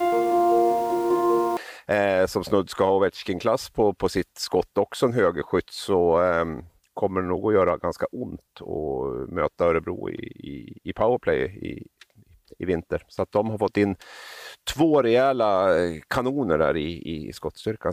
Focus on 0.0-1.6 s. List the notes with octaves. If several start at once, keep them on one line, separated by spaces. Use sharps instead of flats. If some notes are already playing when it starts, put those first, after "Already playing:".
Already playing: F4 F5
A#3
F4
A#3
F4
F4
F4
A#3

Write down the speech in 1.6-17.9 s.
eh, som snudd ska ha Ovechkin-klass på, på sitt skott, också en högerskytt, så eh, kommer det nog att göra ganska ont att möta Örebro i, i, i powerplay i, i vinter. Så att de har fått in två rejäla eh, kanoner där i, i skottstyrkan.